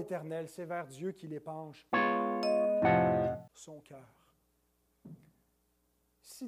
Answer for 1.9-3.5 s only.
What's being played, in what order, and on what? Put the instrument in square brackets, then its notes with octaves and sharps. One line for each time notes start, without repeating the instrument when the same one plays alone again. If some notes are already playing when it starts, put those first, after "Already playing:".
[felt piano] G#3 B3 [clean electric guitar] F4 C#5
[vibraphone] D#5
[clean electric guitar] F2 F#5 [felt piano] A2 C3 F3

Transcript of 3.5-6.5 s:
son cœur. Si